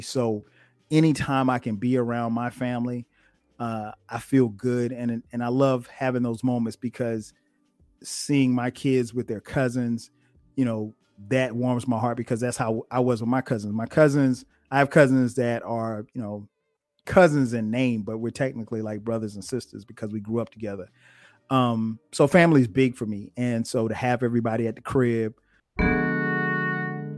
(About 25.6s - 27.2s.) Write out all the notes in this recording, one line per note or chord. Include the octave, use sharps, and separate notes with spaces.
D3 F3 G#3 B3 F#4 G#4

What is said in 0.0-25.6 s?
So anytime I can be around my family, uh, I feel good, and and I love having those moments because seeing my kids with their cousins, you know, that warms my heart because that's how I was with my cousins. My cousins, I have cousins that are, you know, cousins in name, but we're technically like brothers and sisters because we grew up together. Um, so family's big for me, and so to have everybody at the crib,